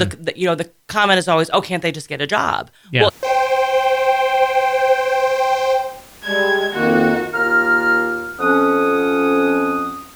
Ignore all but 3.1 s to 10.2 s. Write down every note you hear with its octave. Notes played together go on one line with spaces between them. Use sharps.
C5 G5
G3 G#3 G#6
F2 D#3 A#3 F#4
D#2 A#3 F4 A#5 F6
F2 C#4 F#5 D#6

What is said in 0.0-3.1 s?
the, the you know the comment is always, "Oh, can't they just get a job?" Yeah. Well,